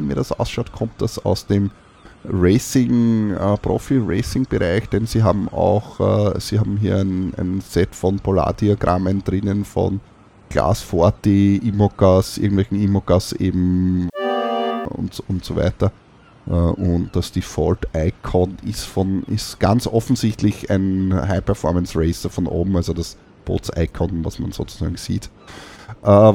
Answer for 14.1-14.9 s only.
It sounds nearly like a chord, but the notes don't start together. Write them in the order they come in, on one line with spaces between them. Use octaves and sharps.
D5 G4 B3 A#3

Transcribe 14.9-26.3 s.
und, und so weiter. Äh, und das Default-Icon ist von, ist ganz offensichtlich ein High-Performance-Racer von oben, also das Boots-Icon, was man sozusagen sieht. Uh,